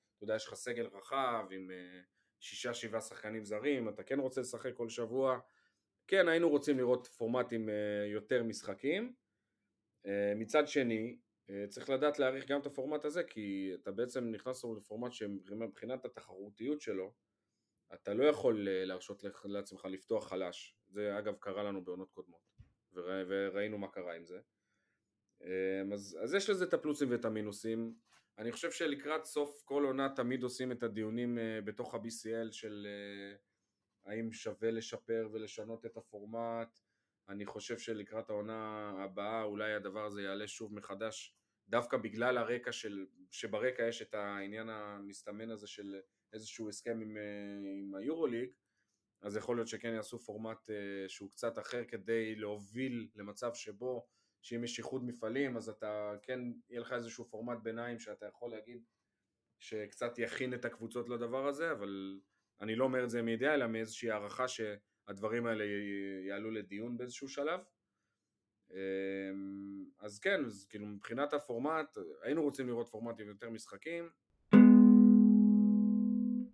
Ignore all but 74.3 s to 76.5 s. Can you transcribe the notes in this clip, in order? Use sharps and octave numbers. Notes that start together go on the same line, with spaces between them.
G#3 B3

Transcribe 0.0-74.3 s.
אתה יודע, יש לך סגל רחב עם אה, שישה שבעה שחקנים זרים, אתה כן רוצה לשחק כל שבוע, כן היינו רוצים לראות פורמטים אה, יותר משחקים, מצד שני צריך לדעת להעריך גם את הפורמט הזה כי אתה בעצם נכנס לפורמט שמבחינת התחרותיות שלו אתה לא יכול להרשות לעצמך לפתוח חלש, זה אגב קרה לנו בעונות קודמות וראינו מה קרה עם זה אמ, אז, אז יש לזה את הפלוסים ואת המינוסים. אני חושב שלקראת סוף כל עונה תמיד עושים את הדיונים אה, בתוך ה-BCL של אה, האם שווה לשפר ולשנות את הפורמט. אני חושב שלקראת העונה הבאה אולי הדבר הזה יעלה שוב מחדש דווקא בגלל הרקע של, שברקע יש את העניין המסתמן הזה של איזשהו הסכם עם, אה, עם היורוליג אז יכול להיות שכן יעשו פורמט שהוא קצת אחר כדי להוביל למצב שבו שאם יש איחוד מפעלים אז אתה כן, יהיה לך איזשהו פורמט ביניים שאתה יכול להגיד שקצת יכין את הקבוצות לדבר הזה, אבל אני לא אומר את זה מידיעה אלא מאיזושהי הערכה שהדברים האלה יעלו לדיון באיזשהו שלב. אמ, אז כן, אז כאילו מבחינת הפורמט, היינו רוצים לראות פורמט עם יותר משחקים,